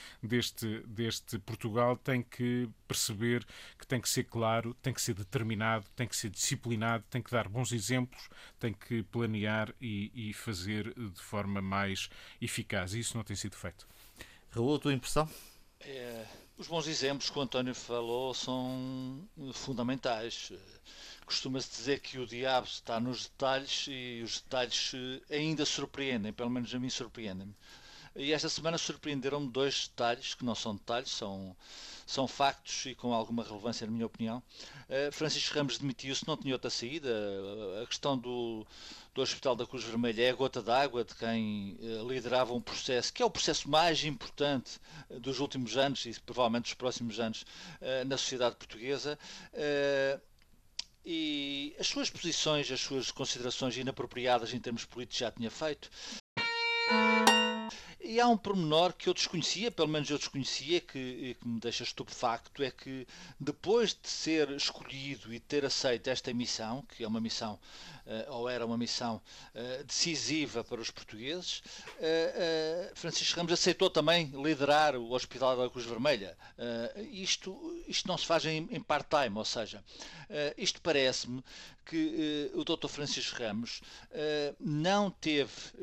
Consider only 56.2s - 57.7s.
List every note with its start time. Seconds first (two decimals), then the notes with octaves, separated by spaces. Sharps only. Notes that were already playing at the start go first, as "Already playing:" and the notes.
56.38 A#4
56.89 A3 B4 A5 B5
57.27 B4 A#5